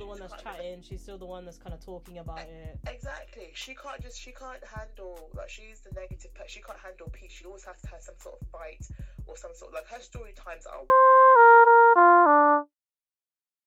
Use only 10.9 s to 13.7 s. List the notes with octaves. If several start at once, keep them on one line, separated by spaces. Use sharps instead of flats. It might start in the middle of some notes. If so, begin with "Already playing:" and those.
Already playing: C5
A#4
A#4
F4
D4